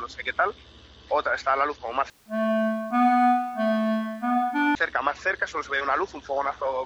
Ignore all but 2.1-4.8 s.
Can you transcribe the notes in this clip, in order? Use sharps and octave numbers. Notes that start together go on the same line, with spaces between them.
A3
B3
A3
B3
D4